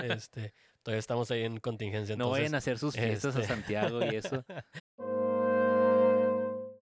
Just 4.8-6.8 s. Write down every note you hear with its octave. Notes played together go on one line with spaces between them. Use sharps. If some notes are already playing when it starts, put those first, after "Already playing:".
G#2 A#3 C5